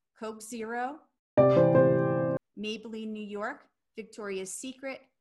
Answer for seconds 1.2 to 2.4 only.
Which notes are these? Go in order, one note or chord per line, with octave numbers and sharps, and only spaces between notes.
C3 D5
E3 C5
C3 C5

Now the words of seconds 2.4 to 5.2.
Maybelline New York, Victoria's Secret,